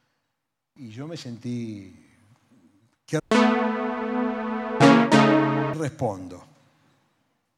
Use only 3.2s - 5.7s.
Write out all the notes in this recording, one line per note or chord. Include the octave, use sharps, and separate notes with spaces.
A3 B3
C#3 E3 A#3 C#4
C#3 A3 D#4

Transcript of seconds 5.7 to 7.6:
respondo?